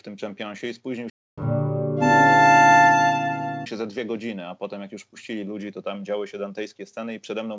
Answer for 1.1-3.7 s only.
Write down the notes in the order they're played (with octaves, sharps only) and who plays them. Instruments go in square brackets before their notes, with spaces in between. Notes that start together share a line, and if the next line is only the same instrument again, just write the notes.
[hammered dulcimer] G2 F#3 G3 [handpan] A#2 D3
[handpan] B3 C#4 E4 [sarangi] F5 [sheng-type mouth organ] A5